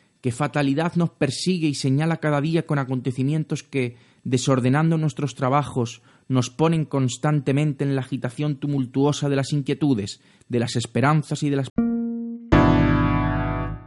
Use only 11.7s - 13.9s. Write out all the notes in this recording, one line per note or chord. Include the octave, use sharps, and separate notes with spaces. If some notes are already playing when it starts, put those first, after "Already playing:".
A#3
G#1 B2 E3 D4 E4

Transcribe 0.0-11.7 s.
¿Qué fatalidad nos persigue y señala cada día con acontecimientos que, desordenando nuestros trabajos, nos ponen constantemente en la agitación tumultuosa de las inquietudes, de las esperanzas y de las